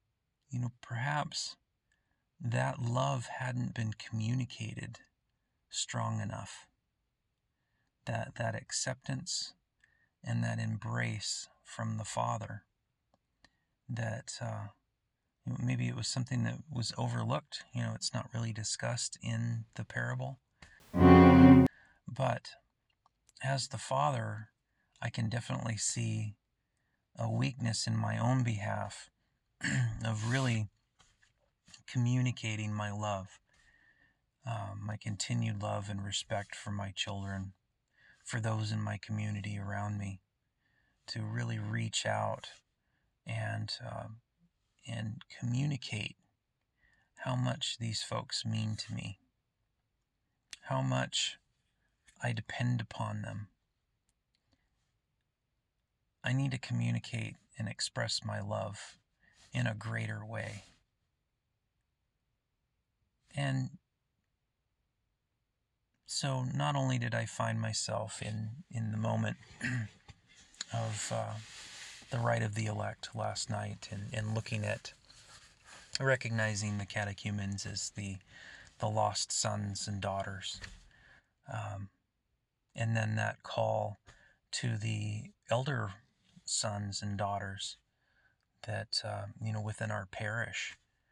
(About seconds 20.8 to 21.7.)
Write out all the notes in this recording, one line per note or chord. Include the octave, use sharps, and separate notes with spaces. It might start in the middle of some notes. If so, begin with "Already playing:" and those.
F2 C#3 C4 F#4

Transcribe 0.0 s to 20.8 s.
you know perhaps that love hadn't been communicated strong enough. That, that acceptance and that embrace from the Father that uh, maybe it was something that was overlooked. You know, it's not really discussed in the parable.